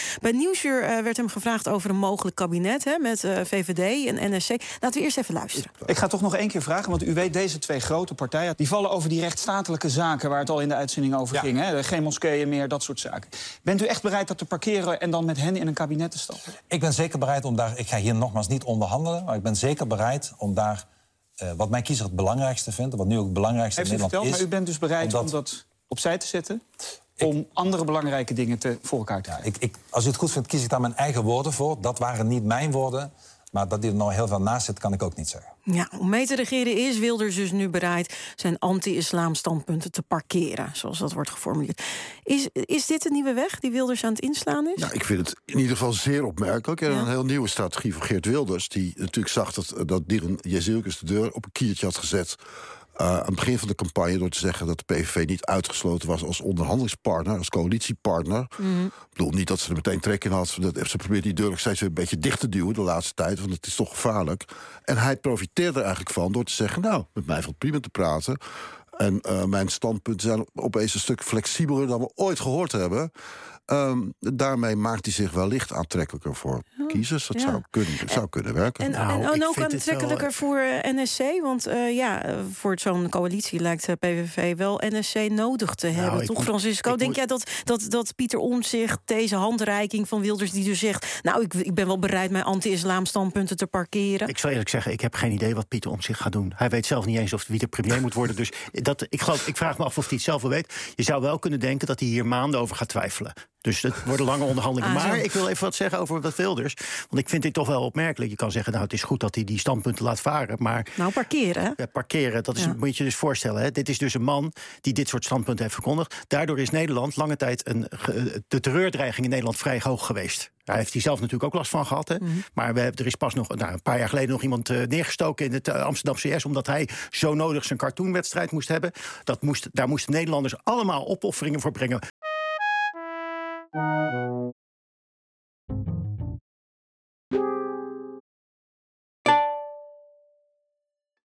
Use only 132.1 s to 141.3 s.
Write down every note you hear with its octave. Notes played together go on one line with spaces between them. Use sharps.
D#5
G#5
E4
D#3 D#4 F#5
B2
G1 C2 G#2 C4
F2 A2 D#3 F3
G#2
E1 A1 D4
C4 G4 G#4
D5 A5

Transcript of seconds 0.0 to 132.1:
Bij Nieuwsuur eh, werd hem gevraagd over een mogelijk kabinet hè, met eh, VVD en NSC. Laten we eerst even luisteren. Ik ga toch nog één keer vragen, want u weet, deze twee grote partijen... die vallen over die rechtsstatelijke zaken waar het al in de uitzending over Ja. ging. Hè? Geen moskeeën meer, dat soort zaken. Bent u echt bereid dat te parkeren en dan met hen in een kabinet te stappen? Ik ben zeker bereid om daar, ik ga hier nogmaals niet onderhandelen, maar ik ben zeker bereid om daar, eh, wat mijn kiezer het belangrijkste vindt, wat nu ook het belangrijkste Heeft in Nederland verteld, is. maar u bent dus bereid om omdat- dat opzij te zetten... om andere belangrijke dingen te, voor elkaar te Ja, krijgen? ik, ik, als u het goed vindt, kies ik daar mijn eigen woorden voor. Dat waren niet mijn woorden, maar dat die er nou heel veel naast zit, kan ik ook niet zeggen. Ja, om mee te regeren is Wilders dus nu bereid zijn anti-islam standpunten te parkeren, zoals dat wordt geformuleerd. Is, is dit een nieuwe weg die Wilders aan het inslaan is? Nou, ik vind het in ieder geval zeer opmerkelijk. En Ja. een heel nieuwe strategie van Geert Wilders... die natuurlijk zag dat, dat Dieren Jezielkes de deur op een kiertje had gezet... eh, aan het begin van de campagne door te zeggen dat de PVV niet uitgesloten was als onderhandelingspartner, als coalitiepartner. Ik bedoel niet dat ze er meteen trek in had. Ze probeert die deur ook steeds weer een beetje dicht te duwen de laatste tijd, want het is toch gevaarlijk. En hij profiteerde er eigenlijk van door te zeggen: Nou, met mij valt prima te praten. En eh, mijn standpunten zijn opeens een stuk flexibeler dan we ooit gehoord hebben. Ehm, daarmee maakt hij zich wellicht aantrekkelijker voor kiezers. Dat ja. zou, kunnen, zou kunnen werken. En, Nou, en, ik en ook aantrekkelijker wel- voor eh, NSC. Want eh, ja, eh, voor zo'n coalitie lijkt eh, PVV wel NSC nodig te hebben. Nou, ik Toch, moet- Francisco? Denk moet- jij dat, dat, dat Pieter Omtzigt deze handreiking van Wilders... die dus zegt, nou, ik, ik ben wel bereid mijn anti-islam standpunten te parkeren... Ik zal eerlijk zeggen, ik heb geen idee wat Pieter om zich gaat doen. Hij weet zelf niet eens of wie de premier moet worden. Dus dat, ik, geloof, ik vraag me af of hij het zelf wel weet. Je zou wel kunnen denken dat hij hier maanden over gaat twijfelen. Dus het worden lange onderhandelingen. Ah, zo. maar ik wil even wat zeggen over wat Wilders. Want ik vind dit toch wel opmerkelijk. Je kan zeggen, nou, het is goed dat hij die standpunten laat varen. Maar Nou, parkeren, ja, parkeren, dat is, Ja. moet je dus voorstellen. Hè? Dit is dus een man die dit soort standpunten heeft verkondigd. Daardoor is Nederland lange tijd een, de terreurdreiging in Nederland vrij hoog geweest. Daar heeft hij zelf natuurlijk ook last van gehad. Hè? Mhm. Maar we, hebben- er is pas nog nou, een paar jaar geleden nog iemand eh, neergestoken in het eh, Amsterdam CS. Omdat hij zo nodig zijn cartoonwedstrijd moest hebben. Dat moest, daar moesten Nederlanders allemaal opofferingen voor brengen.